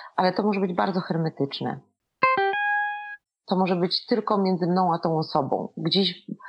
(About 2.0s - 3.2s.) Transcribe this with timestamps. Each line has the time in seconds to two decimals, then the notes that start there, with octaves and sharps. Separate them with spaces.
2.23 C5
2.37 G4
2.53 G#5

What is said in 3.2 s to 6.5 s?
To może być tylko między mną a tą osobą, gdzieś